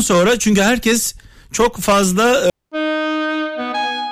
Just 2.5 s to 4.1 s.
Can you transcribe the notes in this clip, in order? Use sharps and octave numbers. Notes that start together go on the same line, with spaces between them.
D#4
B3
G#5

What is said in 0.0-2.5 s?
sonra çünkü herkes çok fazla